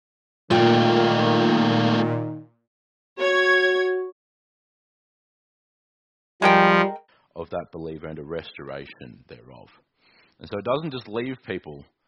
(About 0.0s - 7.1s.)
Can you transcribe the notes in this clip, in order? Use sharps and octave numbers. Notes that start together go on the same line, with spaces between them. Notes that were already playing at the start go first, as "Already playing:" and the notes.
A#2 D#3 A3 A#3 F4 G5
F#4 C#5 G#6
F3 G3 G#3 A#4 G5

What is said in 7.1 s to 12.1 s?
of that believer and a restoration thereof. And so it doesn't just leave people